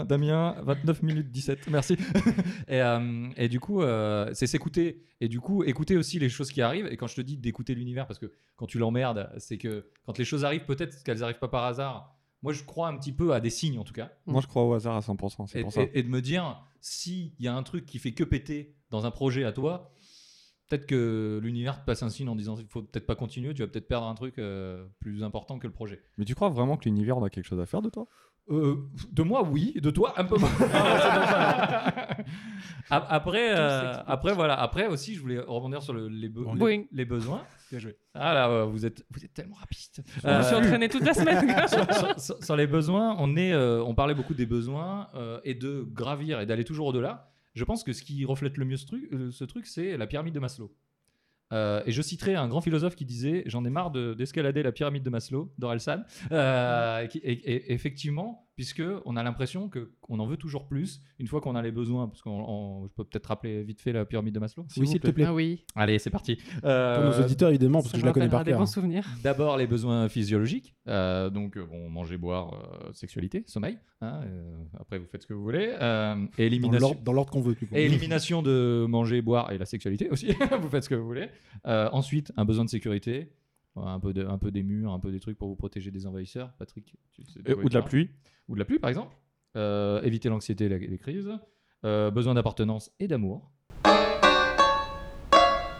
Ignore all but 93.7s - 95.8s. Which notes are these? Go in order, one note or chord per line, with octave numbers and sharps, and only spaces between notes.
G#3 A3 G#4 A4 D5
D4 F#4 G4 C5
C#5 A5
C#5 E5 F5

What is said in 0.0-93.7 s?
Damien, 29 minutes 17, merci. et, et du coup, c'est s'écouter. Et du coup, écouter aussi les choses qui arrivent. Et quand je te dis d'écouter l'univers, parce que quand tu l'emmerdes, c'est que quand les choses arrivent, peut-être qu'elles arrivent pas par hasard. Moi, je crois un petit peu à des signes en tout cas. Moi, je crois au hasard à 100%. C'est Et, pour ça. et- et de me dire, s'il y a un truc qui fait que péter dans un projet à toi, peut-être que l'univers te passe un signe en disant il faut peut-être pas continuer, tu vas peut-être perdre un truc euh, plus important que le projet. Mais tu crois vraiment que l'univers a quelque chose à faire de toi? Euh, de moi, oui. De toi, un peu moins. Ap- après, euh, après, voilà. Après aussi, je voulais rebondir sur le- les, be- Bon, les, besoins. Bien joué. Ah là, euh, vous êtes, vous êtes tellement rapide. Je me suis entraîné toute la semaine. sur, sur- sur- sur les besoins, on, est, euh, on parlait beaucoup des besoins euh, et de gravir et d'aller toujours au-delà. Je pense que ce qui reflète le mieux ce truc, euh, ce truc c'est la pyramide de Maslow. Euh, et je citerai un grand philosophe qui disait J'en ai marre de- d'escalader la pyramide de Maslow, d'Orelsan. Euh, qui- et, et- effectivement, puisque on a l'impression que qu'on en veut toujours plus une fois qu'on a les besoins. Parce qu'on, on- je peux peut-être rappeler vite fait la pyramide de Maslow. Oui, s'il te plaît. Ah oui. Allez, c'est parti. Pour Euh, nos auditeurs, évidemment, parce que je la connais par cœur. bons souvenirs. D'abord les besoins physiologiques, euh, donc euh, bon, manger, boire, euh, sexualité, sommeil. hein, euh, après vous faites ce que vous voulez. Euh, et Dans élimination, l'ordre- Dans l'ordre qu'on veut. et élimination de manger, boire et la sexualité aussi. vous faites ce que vous voulez. Euh, ensuite un besoin de sécurité, un peu, de, un peu des murs, un peu des trucs pour vous protéger des envahisseurs. Patrick, tu sais Euh, Ou de la pluie ou de la pluie par exemple. Euh, éviter l'anxiété et la- les crises. Euh, besoin d'appartenance et d'amour.